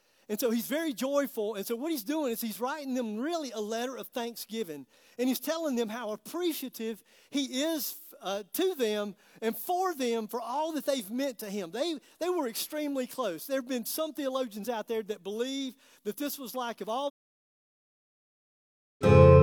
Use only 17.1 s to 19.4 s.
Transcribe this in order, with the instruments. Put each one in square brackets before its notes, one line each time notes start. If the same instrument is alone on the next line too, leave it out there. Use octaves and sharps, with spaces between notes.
[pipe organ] F2 C#3 A4 [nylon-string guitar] G#2 F3